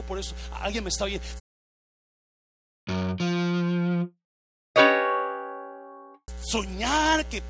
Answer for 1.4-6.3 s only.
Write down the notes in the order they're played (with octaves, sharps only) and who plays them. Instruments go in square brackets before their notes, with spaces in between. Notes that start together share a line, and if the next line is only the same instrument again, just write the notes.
[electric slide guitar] F#2
F3
[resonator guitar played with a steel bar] C#4 G4 B4 C#5 D#5